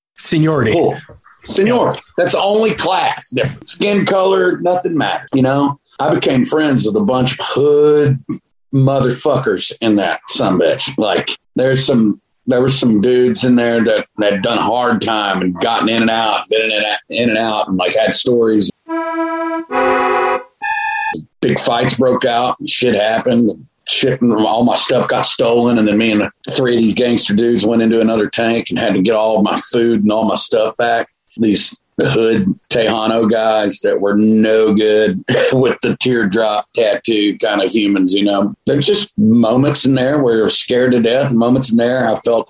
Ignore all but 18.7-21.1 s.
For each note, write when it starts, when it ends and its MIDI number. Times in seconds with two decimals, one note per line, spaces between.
18.89 19.59 64
19.71 20.35 60
19.71 20.35 66
19.71 20.35 68
19.71 20.35 71
20.62 21.11 80
20.62 21.11 81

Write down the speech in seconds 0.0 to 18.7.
Seniority. Cool. Seniority. That's the only class difference. Skin color, nothing matters. You know, I became friends with a bunch of hood motherfuckers in that some bitch. Like there's some there were some dudes in there that had done hard time and gotten in and out, been in and out, in and out, and like had stories.